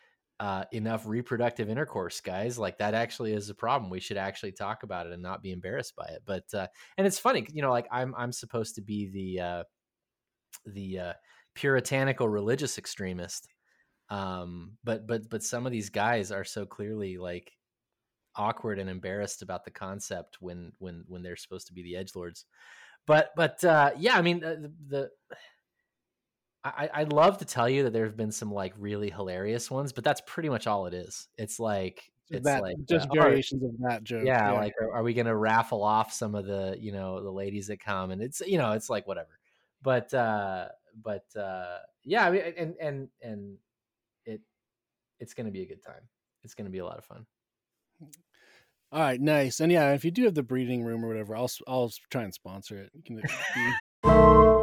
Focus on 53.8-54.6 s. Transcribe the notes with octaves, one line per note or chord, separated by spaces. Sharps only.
B1 D#3 A3 E5 C6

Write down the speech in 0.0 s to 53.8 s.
uh, enough reproductive intercourse guys. Like that actually is a problem. We should actually talk about it and not be embarrassed by it. But uh and it's funny you know like i'm i'm supposed to be the uh the uh, puritanical religious extremist. Um, but but but some of these guys are so clearly like awkward and embarrassed about the concept when when when they're supposed to be the edge lords. But but uh, yeah, I mean the, the I, I'd love to tell you that there have been some like really hilarious ones, but that's pretty much all it is. It's like it's that like just uh, variations of that joke. yeah, like are, are we going to raffle off some of the you know the ladies that come and it's you know it's like whatever but uh but uh yeah I mean and and and it it's going to be a good time it's going to be a lot of fun All right, nice. And yeah, if you do have the breeding room or whatever, I'll I'll try and sponsor it. You can be,